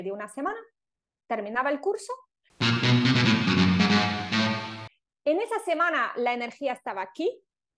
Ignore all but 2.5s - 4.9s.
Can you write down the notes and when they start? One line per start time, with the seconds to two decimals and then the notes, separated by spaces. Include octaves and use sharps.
2.62 A#2
2.83 B2
3.05 C3
3.15 B2
3.25 A2
3.47 F#2
3.57 F#2
3.79 G#2
3.90 G#2
4.32 A2